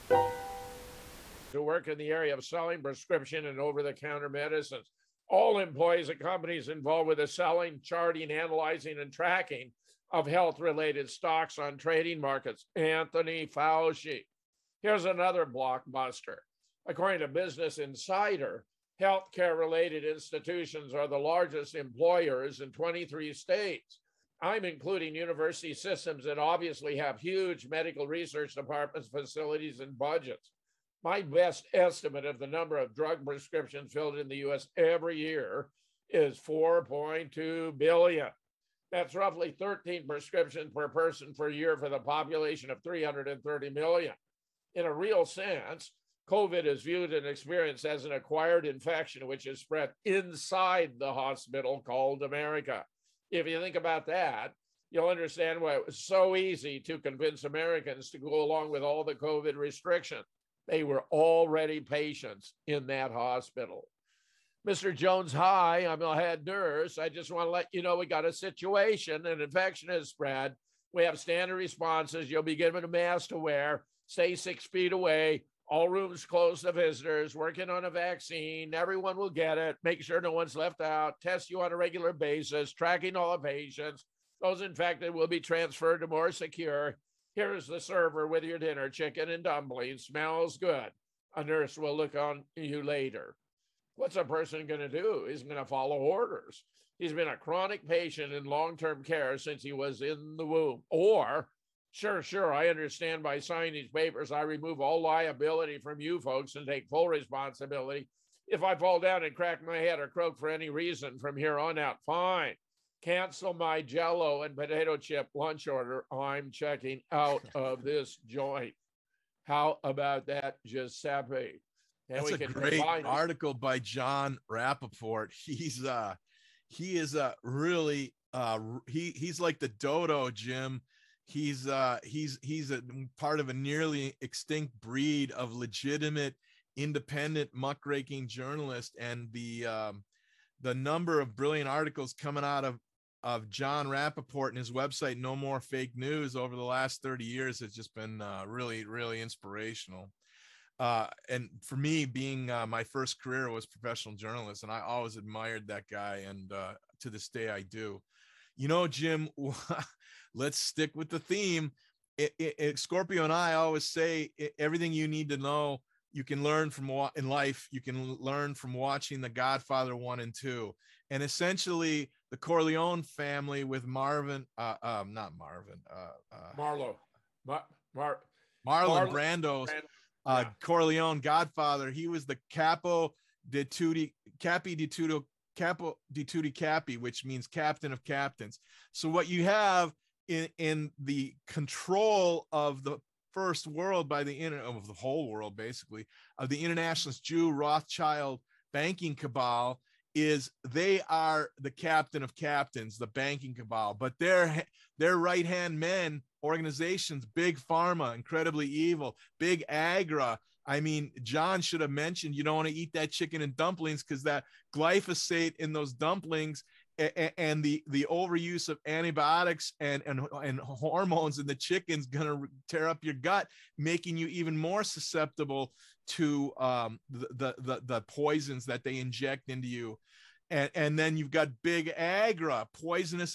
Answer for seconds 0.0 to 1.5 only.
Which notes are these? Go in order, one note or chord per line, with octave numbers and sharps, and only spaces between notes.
B4 G5 A#5